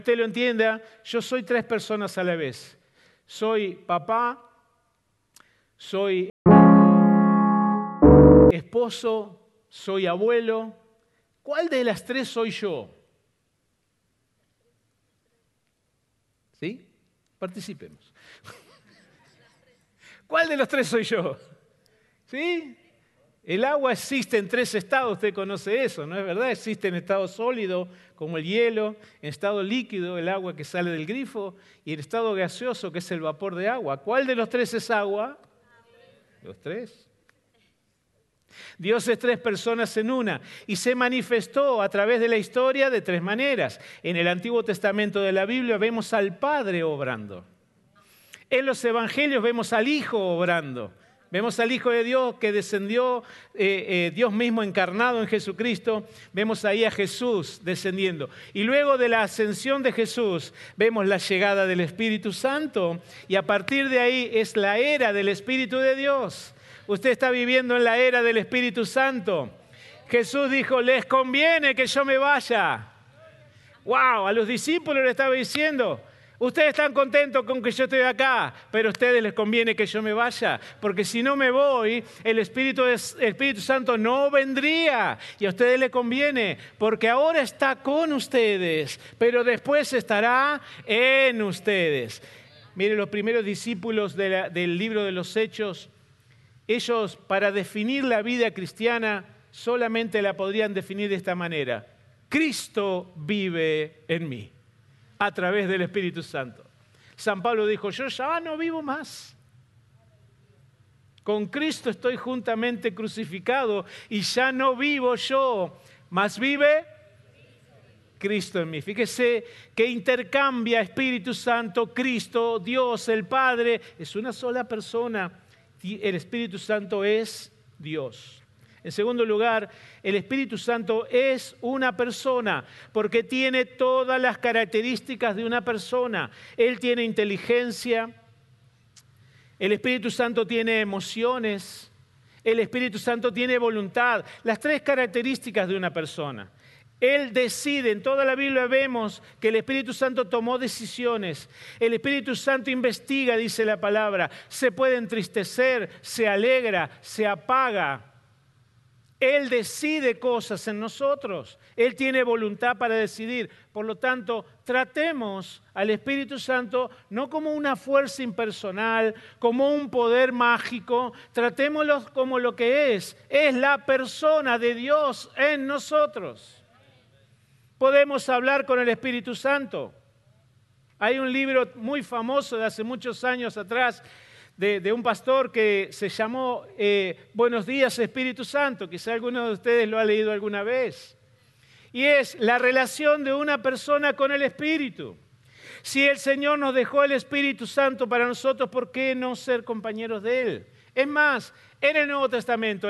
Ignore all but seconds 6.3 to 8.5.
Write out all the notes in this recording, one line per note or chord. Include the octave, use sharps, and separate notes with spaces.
F3 G#3 C#4
D2 D3 G3 B3 D#4